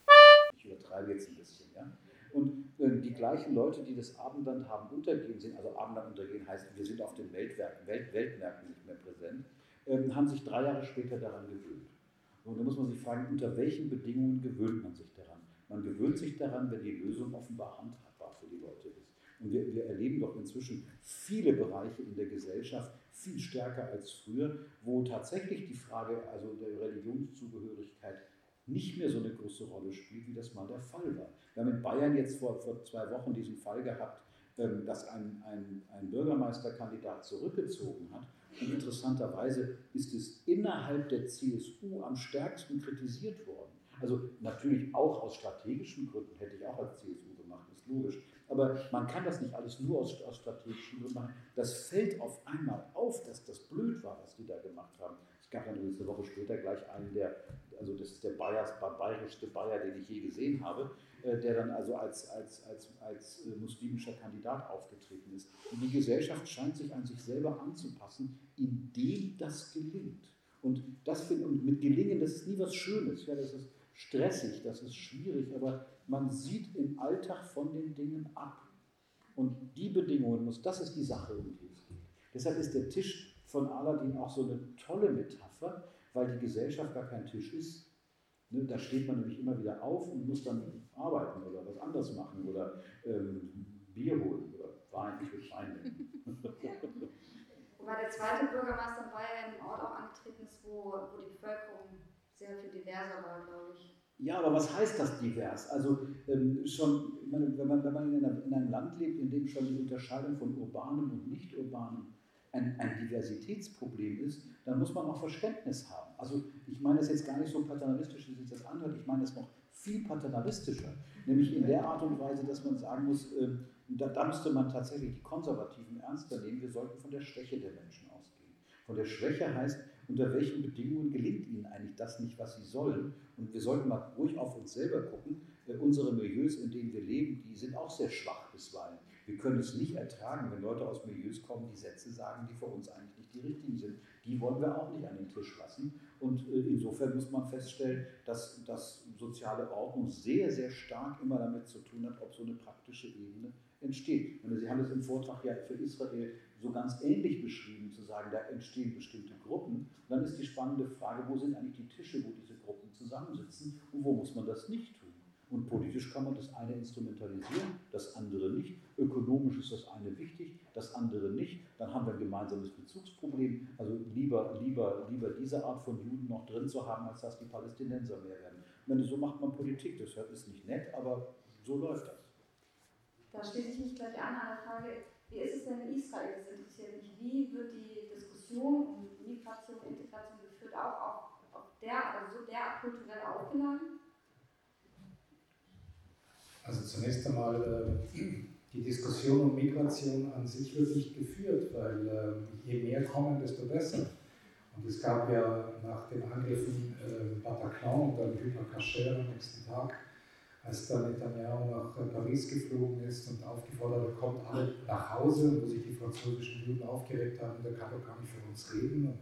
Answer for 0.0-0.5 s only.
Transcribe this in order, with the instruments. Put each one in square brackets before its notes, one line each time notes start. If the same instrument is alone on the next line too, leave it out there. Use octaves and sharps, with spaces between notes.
[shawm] D5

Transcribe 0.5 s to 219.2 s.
Ich übertreibe jetzt ein bisschen. Ja? Und äh, die gleichen Leute, die das Abendland haben untergehen sehen, also Abendland untergehen heißt, wir sind auf den Weltwerken, Welt, Weltmärkten nicht mehr präsent, äh, haben sich drei Jahre später daran gewöhnt. Und da muss man sich fragen, unter welchen Bedingungen gewöhnt man sich daran? Man gewöhnt sich daran, wenn die Lösung offenbar handhabbar für die Leute ist. Und wir, wir, erleben doch inzwischen viele Bereiche in der Gesellschaft viel stärker als früher, wo tatsächlich die Frage also der Religionszugehörigkeit nicht mehr so eine große Rolle spielt, wie das mal der Fall war. Wir haben in Bayern jetzt vor, vor zwei Wochen diesen Fall gehabt, ähm, dass ein, ein, ein Bürgermeisterkandidat zurückgezogen hat. Und interessanterweise ist es innerhalb der CSU am stärksten kritisiert worden. Also natürlich auch aus strategischen Gründen, hätte ich auch als CSU gemacht, ist logisch. Aber man kann das nicht alles nur aus, aus strategischen Gründen machen. Das fällt auf einmal auf, dass das blöd war, was die da gemacht haben. Es gab dann übrigens eine Woche später gleich einen, der, also das ist der Bayers, bayerischste Bayer, den ich je gesehen habe, äh, der dann also als, als, als, als äh, muslimischer Kandidat aufgetreten ist. Und die Gesellschaft scheint sich an sich selber anzupassen, indem das gelingt. Und das find, und mit Gelingen, das ist nie was Schönes, ja, das ist stressig, das ist schwierig, aber man sieht im Alltag von den Dingen ab. Und die Bedingungen muss, das ist die Sache, um die es geht. Deshalb ist der Tisch von Aladdin auch so eine tolle Metapher, weil die Gesellschaft gar kein Tisch ist. Ne, da steht man nämlich immer wieder auf und muss dann arbeiten oder was anderes machen oder ähm, Bier holen oder Wein, ich will Wein nehmen. Wobei der zweite Bürgermeister in Bayern einem Ort auch angetreten ist, wo, wo die Bevölkerung sehr viel diverser war, glaube ich. Ja, aber was heißt das divers? Also ähm, schon, wenn man, wenn man in, einer, in, einem Land lebt, in dem schon die Unterscheidung von urbanem und nicht urbanem ein, ein, Diversitätsproblem ist, dann muss man auch Verständnis haben. Also ich meine das jetzt gar nicht so paternalistisch, wie sich das anhört, ich meine das noch viel paternalistischer, nämlich in der Art und Weise, dass man sagen muss, äh, da, da müsste man tatsächlich die Konservativen ernster nehmen, wir sollten von der Schwäche der Menschen ausgehen. Von der Schwäche heißt, unter welchen Bedingungen gelingt ihnen eigentlich das nicht, was sie sollen. Und wir sollten mal ruhig auf uns selber gucken. Unsere Milieus, in denen wir leben, die sind auch sehr schwach bisweilen. Wir können es nicht ertragen, wenn Leute aus Milieus kommen, die Sätze sagen, die für uns eigentlich nicht die richtigen sind. Die wollen wir auch nicht an den Tisch lassen. Und äh, insofern muss man feststellen, dass, dass soziale Ordnung sehr, sehr stark immer damit zu tun hat, ob so eine praktische Ebene entsteht. Sie haben es im Vortrag ja für Israel so ganz ähnlich beschrieben, zu sagen, da entstehen bestimmte Gruppen. Und dann ist die spannende Frage, wo sind eigentlich die Tische, wo diese Gruppen zusammensitzen und wo muss man das nicht tun? Und politisch kann man das eine instrumentalisieren, das andere nicht. Ökonomisch ist das eine wichtig, das andere nicht. Dann haben wir ein gemeinsames Bezugsproblem. Also lieber, lieber, lieber diese Art von Juden noch drin zu haben, als dass die Palästinenser mehr werden. Meine, so macht man Politik. Das ist nicht nett, aber so läuft das. Da schließe ich mich gleich an an der Frage, wie ist es denn in Israel? Das interessiert mich. Wie wird die Diskussion um Migration, Integration geführt, auch auf, auf der, also so derart kulturell aufgeladen? Also zunächst einmal, äh, die Diskussion um Migration an sich wird nicht geführt, weil äh, je mehr kommen, desto besser. Und es gab ja nach den Angriffen äh, Bataclan und dann Hypercacher am nächsten Tag als dann Netanyahu nach Paris geflogen ist und aufgefordert hat, kommt alle nach Hause, wo sich die französischen Juden aufgeregt haben, der kann doch gar nicht für uns reden und